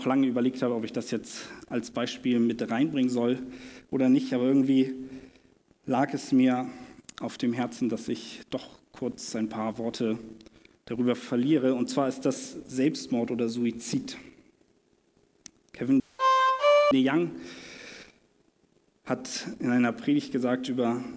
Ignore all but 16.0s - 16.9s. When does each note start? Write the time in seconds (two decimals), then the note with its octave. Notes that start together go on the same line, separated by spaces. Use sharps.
16.20 C5
16.60 D5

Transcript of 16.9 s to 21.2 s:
DeYoung hat in einer Predigt gesagt über